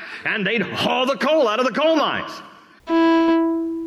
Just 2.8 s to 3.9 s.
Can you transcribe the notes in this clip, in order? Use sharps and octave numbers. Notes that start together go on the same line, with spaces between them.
E4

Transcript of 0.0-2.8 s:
And they'd haul the coal out of the coal mines.